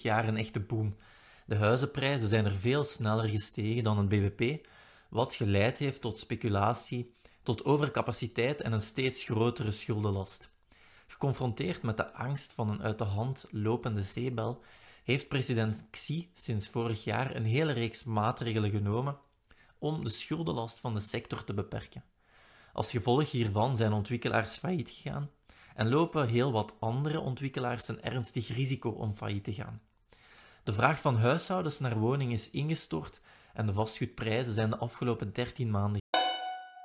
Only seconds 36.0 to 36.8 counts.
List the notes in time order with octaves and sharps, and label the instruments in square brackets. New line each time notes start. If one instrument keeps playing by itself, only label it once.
[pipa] F#5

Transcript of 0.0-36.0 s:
jaar een echte boom. De huizenprijzen zijn er veel sneller gestegen dan het BBP, wat geleid heeft tot speculatie, tot overcapaciteit en een steeds grotere schuldenlast. Geconfronteerd met de angst van een uit de hand lopende zeebel, heeft president Xi sinds vorig jaar een hele reeks maatregelen genomen om de schuldenlast van de sector te beperken. Als gevolg hiervan zijn ontwikkelaars failliet gegaan en lopen heel wat andere ontwikkelaars een ernstig risico om failliet te gaan. De vraag van huishoudens naar woning is ingestort en de vastgoedprijzen zijn de afgelopen 13 maanden